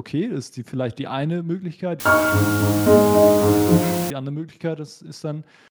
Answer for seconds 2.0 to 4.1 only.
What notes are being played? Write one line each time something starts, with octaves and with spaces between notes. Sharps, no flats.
D#4 C#6 F6
G#2
G#2
G#3
D#4
G#2
F3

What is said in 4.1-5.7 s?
Die andere Möglichkeit ist, ist dann,